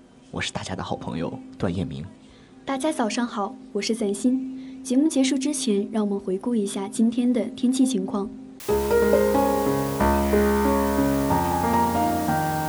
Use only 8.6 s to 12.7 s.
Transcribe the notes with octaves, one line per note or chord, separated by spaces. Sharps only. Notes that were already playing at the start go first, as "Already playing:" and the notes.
C#2 G#4
A#4
G#3
C5
C#4 G#5
C#3
C#2
G#3
C#4
C#3
F2 A#5
G#5
A#3
A#5
D#4 F5
D#3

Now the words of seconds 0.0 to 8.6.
我是大家的好朋友段彦明。大家早上好，我是赞欣。节目结束之前，让我们回顾一下今天的天气情况。